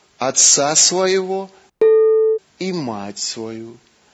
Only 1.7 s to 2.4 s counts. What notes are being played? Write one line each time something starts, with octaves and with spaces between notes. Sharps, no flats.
A4